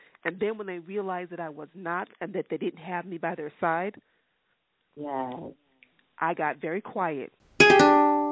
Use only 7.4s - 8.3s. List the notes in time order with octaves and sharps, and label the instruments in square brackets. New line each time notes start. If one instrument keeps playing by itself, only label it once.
[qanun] G#4
G4
D4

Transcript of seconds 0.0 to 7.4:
and then when they realized that I was not, and that they didn't have me by their side, Yes. I got very quiet.